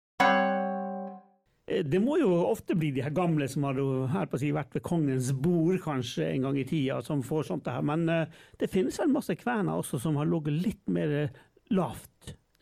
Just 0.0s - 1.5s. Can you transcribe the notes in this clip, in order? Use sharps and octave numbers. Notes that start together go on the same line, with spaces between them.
G3 C4 C#5 F#5